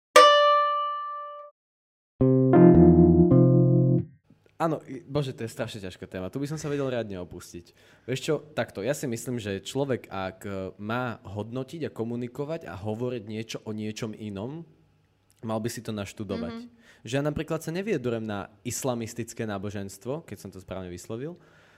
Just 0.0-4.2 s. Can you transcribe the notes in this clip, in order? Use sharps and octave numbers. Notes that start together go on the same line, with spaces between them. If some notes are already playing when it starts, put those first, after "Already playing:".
D5
C3
F3 D#4 F4
E2
C3 C4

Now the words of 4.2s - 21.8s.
áno, bože, to je strašne ťažká téma. Tu by som sa vedel riadne opustiť. Vieš čo, takto, ja si myslím, že človek, ak e, má hodnotiť a komunikovať a hovoriť niečo o niečom inom, mal by si to naštudovať. Mm-hmm. Že ja napríklad sa neviedurem na islamistické náboženstvo, keď som to správne vyslovil,